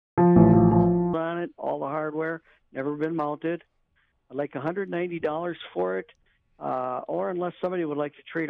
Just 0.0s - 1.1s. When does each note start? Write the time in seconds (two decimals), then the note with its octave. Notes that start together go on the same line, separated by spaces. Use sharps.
0.18 F3
0.36 A1
0.53 F3
0.71 F3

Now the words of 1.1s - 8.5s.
on it, all the hardware, never been mounted. I'd like $190 for it, uh, or unless somebody would like to trade